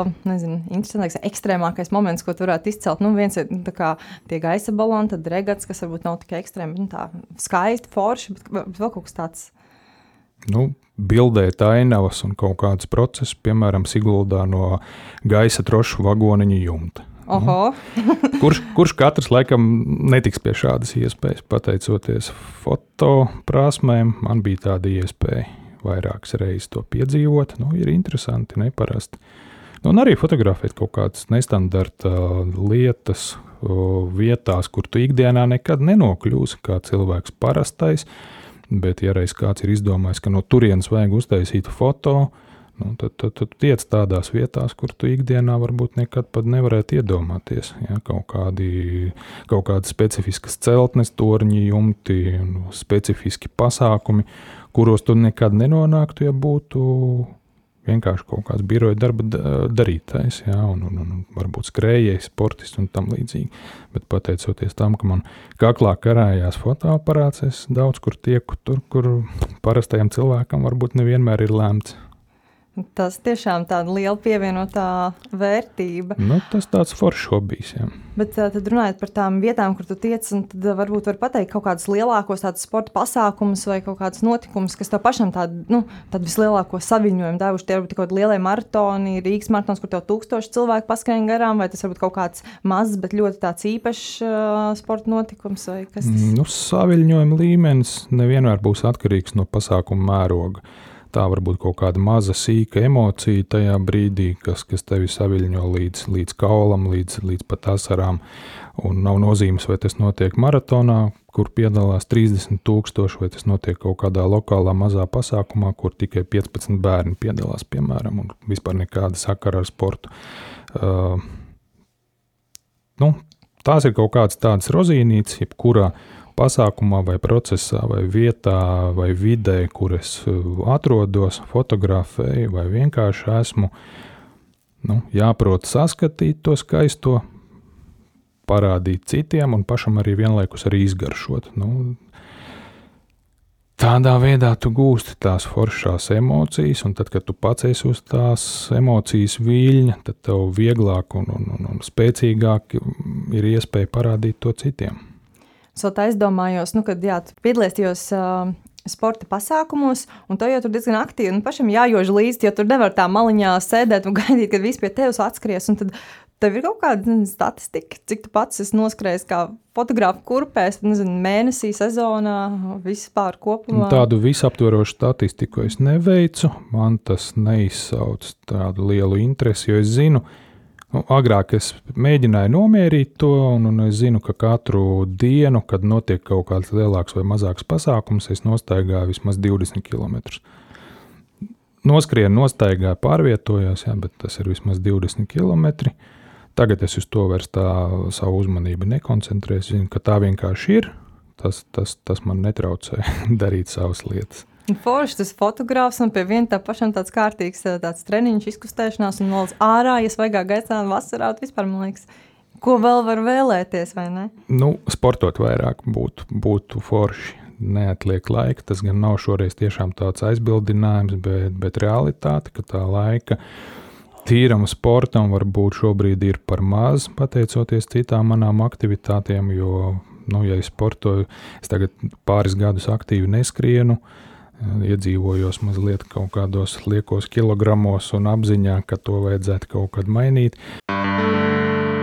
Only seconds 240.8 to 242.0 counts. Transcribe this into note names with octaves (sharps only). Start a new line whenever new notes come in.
G2
G2
A3
D3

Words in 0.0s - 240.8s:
nezinu, interesants, ekstrēmākais moments, ko varētu izcelt. Nu, viens ir nu, kā, tie gaisa baloni, tad regats, kas varbūt nav tik ekstrēms, bet nu, tā skaisti, forši, bet, bet vēl kaut kas tāds. Nu, bildēt ainavas un kaut kādus procesus, piemēram, Siguldā no gaisa trošu vagoniņu jumta. Nu, kurš, kurš katrs laikam netiks pie šādas iespējas, pateicoties fotoprasmēm, man bija tāda iespēja vairākas reizes to piedzīvot. Nu, ir interesanti, neparasti. Nu, un arī fotografēt kaut kādas nestandarta lietas vietās, kur tu ikdienā nekad nenokļūsi kā cilvēks parastais. Bet, ja reiz kāds ir izdomājis, ka no turienes vajag uztaisīt fotogrāfiju, Nu, tad, tad, tad tiec tādās vietās, kur tu ikdienā varbūt nekad pat nevarētu iedomāties. Ja, kaut, kādi, kaut kādas specifiskas celtnes, torņi, jumti, nu, specifiski pasākumi, kuros tu nekad nenonāktu, ja būtu vienkārši kaut kāds biroja darba darītājs, ja, un, un, un varbūt skrējējs, sportists un tam līdzīgi. Bet pateicoties tam, ka man kaklā karājās fotoaparāts, es daudz kur tieku tur, kur parastajam cilvēkam varbūt nevienmēr ir lēmts. Tas tiešām tāda liela pievienotā vērtība. Nu, tas tāds foršs hobijs. Jā. Bet tad runājot par tām vietām, kur tu tiec, tad varbūt var pateikt kaut kādus lielākos sporta pasākumus vai kaut kādus notikumus, kas tev pašam tādu, nu, tādu vislielāko saviņojumu devuši. Tie varbūt kaut kādi lielie maratoni, Rīgas maratons, kur tev tūkstoši cilvēku paskrien garām, vai tas varbūt kaut kāds mazs, bet ļoti tāds īpašs uh, sporta notikums. Nu, saviņojuma līmenis nevienmēr būs atkarīgs no pasākuma mēroga. Tā var būt kaut kāda maza, sīka emocija tajā brīdī, kas, kas tevi saviļņo līdz, līdz kaulam, līdz, līdz pat asarām. Un nav nozīmes, vai tas notiek maratonā, kur piedalās 30 tūkstoši, vai tas notiek kaut kādā lokālā mazā pasākumā, kur tikai 15 bērni piedalās, piemēram, un vispār nekāda sakara ar sportu. Uh, nu, tās ir kaut kādas tādas rozīnītes, jebkurā pasākumā, vai procesā, vai vietā, vai vidē, kur es uh, atrodos, fotografēju, vai vienkārši esmu. Nu, jāprot saskatīt to skaisto, parādīt citiem, un pašam arī vienlaikus arī izgaršot. Nu, Tādā veidā tu gūsti tās foršās emocijas, un tad, kad tu esi uz tās emocijas viļņa, tad tev vieglāk un, un, un, un spēcīgāk ir iespēja parādīt to citiem. Vēl aizdomājos, nu, kad jā, piedalies tajos uh, sporta pasākumos, un tev jau tur diezgan aktīvi, un pašam jājož līdzi, jo tur nevar tā maliņā sēdēt un gaidīt, kad viss pie tevis atskries. Tad Tev ir kaut kāda nezinu, statistika, cik tu pats esi noskrējis kā fotogrāfu kurpēs, nezinu, mēnesī, sezonā, vispār kopumā? Tādu visaptverošu statistiku es neveicu. Man tas neizsauc tādu lielu interesi, jo es zinu, nu, agrāk es mēģināju nomierīt to, un, un es zinu, ka katru dienu, kad notiek kaut kāds lielāks vai mazāks pasākums, es nostaigāju vismaz 20 km. Noskrienu, nostaigāju, pārvietojos, jā, bet tas ir vismaz 20 km. Tagad es uz to vairs tā savu uzmanību nekoncentrēju. Es zinu, ka tā vienkārši ir. Tas, tas, tas man netraucē darīt savas lietas. Forši tas fotogrāfs un pie viena tā pašam tāds kārtīgs tāds treniņš, izkustēšanās un valsts ārā, ja svaigā gaisā un vasarā vispār, man liekas, ko vēl var vēlēties, vai ne? Nu, sportot vairāk būtu, būtu forši. Neatliek laika, tas gan nav šoreiz tiešām tāds aizbildinājums, bet, bet realitāte, ka tā laika tīram sportam varbūt šobrīd ir par maz, pateicoties citām manām aktivitātēm. Jo, nu, ja es sportoju, es tagad pāris gadus aktīvi neskrienu, iedzīvojos mazliet kaut kādos liekos kilogramos un apziņā, ka to vajadzētu kaut kad mainīt.